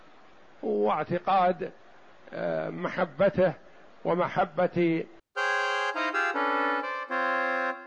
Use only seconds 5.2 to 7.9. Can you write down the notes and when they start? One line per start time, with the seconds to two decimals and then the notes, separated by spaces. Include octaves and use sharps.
5.37 G#4 C5 C#5 G5 F6 G6
5.95 D#4 E4 C5 D#5 F5 A#5
6.14 F4 G4 G#4 F5 E6
6.34 C#4 D4 A4 B4
6.82 C5 D5
7.10 C4 F4 C5 C#5